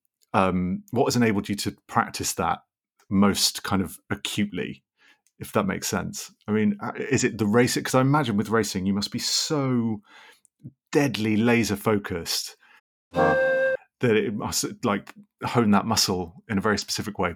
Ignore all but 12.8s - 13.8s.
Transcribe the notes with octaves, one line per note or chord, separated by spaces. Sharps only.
F2 D#3 A#3 C5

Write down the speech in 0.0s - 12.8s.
um, what has enabled you to practice that most kind of acutely, if that makes sense? I mean, uh, is it the racing? Because I imagine with racing, you must be so deadly laser focused